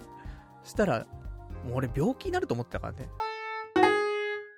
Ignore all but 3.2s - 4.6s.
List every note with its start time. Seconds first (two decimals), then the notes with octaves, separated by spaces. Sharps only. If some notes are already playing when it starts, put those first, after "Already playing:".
Already playing: A4
3.76 F#4
3.83 G#4